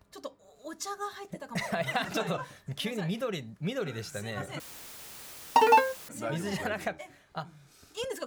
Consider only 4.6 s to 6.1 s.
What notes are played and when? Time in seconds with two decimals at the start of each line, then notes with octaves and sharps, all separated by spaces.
5.56 A#5
5.61 A4
5.67 A#4
5.72 A5
5.77 C5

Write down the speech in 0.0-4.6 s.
茶が入ってたかも。いやちょっと急に緑 緑でしたね。